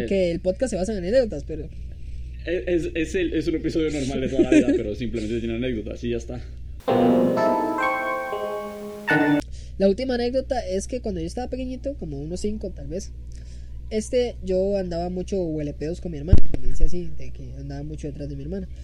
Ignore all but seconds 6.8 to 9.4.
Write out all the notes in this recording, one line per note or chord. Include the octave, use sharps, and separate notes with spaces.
B2 F3 G3 G#3 A#3 C4
D#4 E4 A4
C5 G5 C#6
G#3
D3 D#3 F#5 A5 A#5
D3 A6